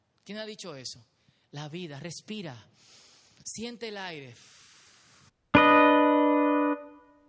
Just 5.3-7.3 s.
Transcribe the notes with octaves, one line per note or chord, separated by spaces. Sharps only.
D4 B4 D#5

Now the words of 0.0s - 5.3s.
¿Quién ha dicho eso? La vida, respira, siente el aire,